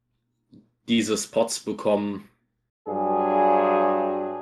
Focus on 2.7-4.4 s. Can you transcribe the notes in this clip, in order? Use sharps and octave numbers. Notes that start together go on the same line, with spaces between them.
G2 F#3 G#4